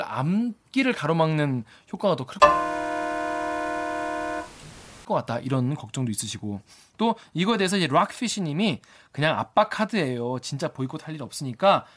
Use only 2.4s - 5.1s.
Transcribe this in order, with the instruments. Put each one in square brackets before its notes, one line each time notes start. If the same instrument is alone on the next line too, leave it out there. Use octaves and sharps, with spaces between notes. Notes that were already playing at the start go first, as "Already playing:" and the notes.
[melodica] D#4 F4 B4 [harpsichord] D5 G5 A5 [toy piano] C6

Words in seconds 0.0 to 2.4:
암기를 가로막는 효과가 더클